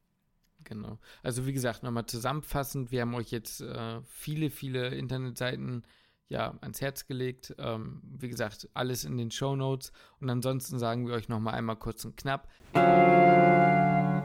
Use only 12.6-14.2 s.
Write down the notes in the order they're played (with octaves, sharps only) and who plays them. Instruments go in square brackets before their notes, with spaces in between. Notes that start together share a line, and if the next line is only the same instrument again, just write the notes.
[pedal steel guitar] D3 F#3 C#4 [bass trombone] F3 [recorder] F5